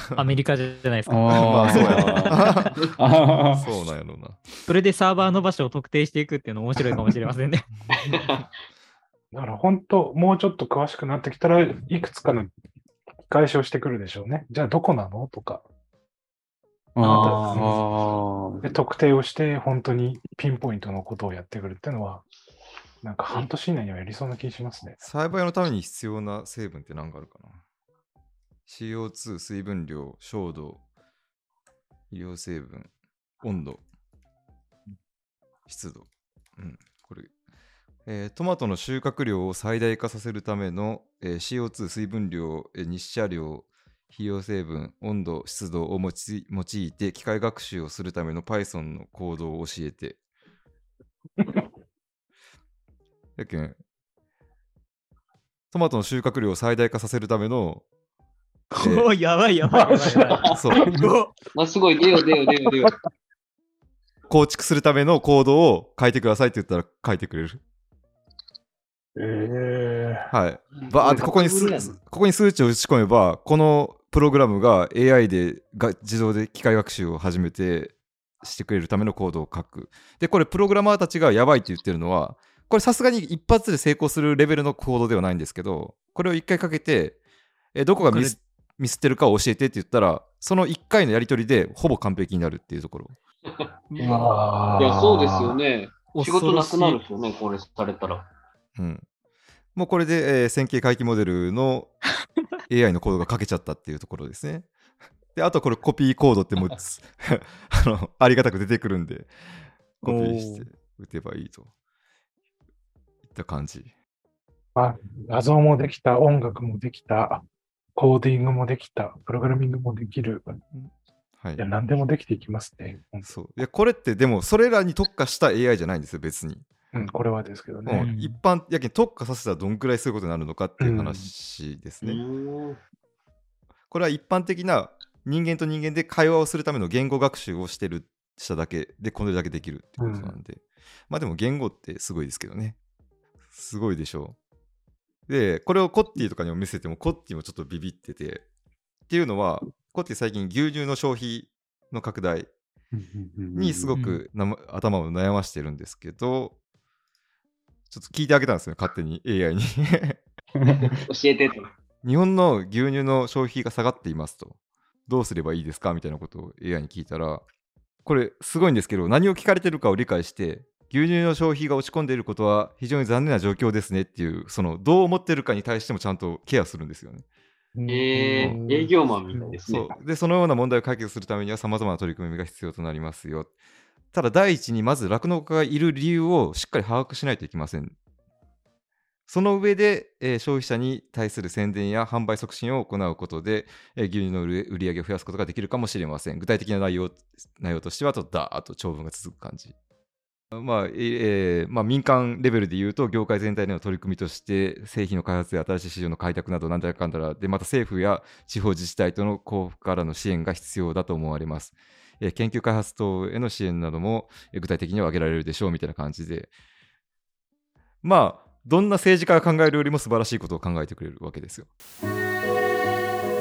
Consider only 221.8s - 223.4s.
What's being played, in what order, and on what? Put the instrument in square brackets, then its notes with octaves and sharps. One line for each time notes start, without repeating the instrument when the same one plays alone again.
[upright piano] G#2 [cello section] F#4
[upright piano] G#3 B3
G#2
G#3 B3